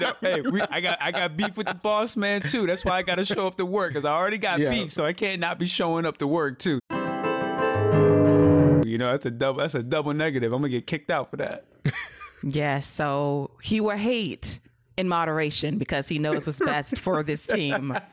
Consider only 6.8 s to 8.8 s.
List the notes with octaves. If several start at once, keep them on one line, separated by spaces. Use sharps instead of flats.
G3 C4 E4
G3
C4 E4 A4
G3
C4 E4 A4
G#2
D#3 G#3 B3 D4
G#2
D#3 G#3 B3 D4
F#2
C#3 F#3 A#3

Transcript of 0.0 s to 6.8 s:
I. Hey, we, I got I got beef with the boss man too. That's why I got to show up to work because I already got Yeah. beef, so I can't not be showing up to work too.